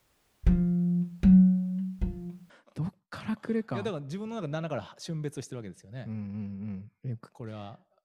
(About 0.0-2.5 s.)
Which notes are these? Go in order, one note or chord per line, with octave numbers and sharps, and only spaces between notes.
F3
F#3
F3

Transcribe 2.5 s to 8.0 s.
どっから来るか。いやだから自分の中で7から瞬別してるわけですよね、うんう んうん、これは